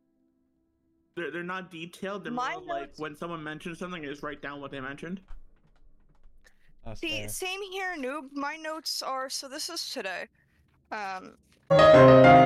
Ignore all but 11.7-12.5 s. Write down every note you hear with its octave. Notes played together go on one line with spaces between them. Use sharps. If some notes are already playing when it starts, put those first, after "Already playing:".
Already playing: D#3 C#5
D#5
C3 C5
D#5
D#3 F5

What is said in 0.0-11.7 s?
they're they're not detailed. They're My more like when someone mentions something, I just write down what they mentioned. That's see, fair. same here, noob. My notes are so. This is today, um,